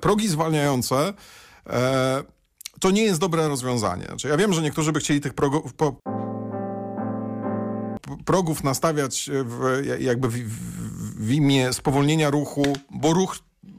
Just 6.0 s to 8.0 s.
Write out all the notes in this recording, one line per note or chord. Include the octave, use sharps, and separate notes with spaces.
A2 G3 C4
A2 G3 C4
A2 G3 C4
A2 G3 C4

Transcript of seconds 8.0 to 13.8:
progów nastawiać w, jakby w, w imię spowolnienia ruchu, bo ruch